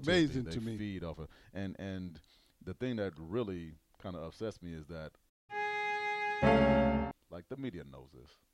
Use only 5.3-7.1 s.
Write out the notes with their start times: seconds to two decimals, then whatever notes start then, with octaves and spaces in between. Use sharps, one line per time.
5.52 G#4
6.43 F1 C#2 A3 C#4 A4 F5